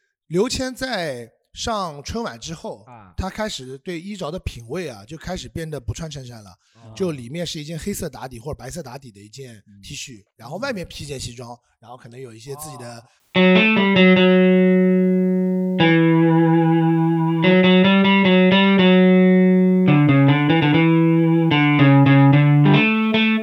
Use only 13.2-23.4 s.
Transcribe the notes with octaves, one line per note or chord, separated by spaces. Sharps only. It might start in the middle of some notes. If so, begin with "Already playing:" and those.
F#3
A3
G3
F#3
F#3
E3
F#3
F#3
G3
G3
F#3
G3
F#3
D3
C#3
D3
E3
D3
E3
D3
C#3
C#3
D3
G3
A3
A3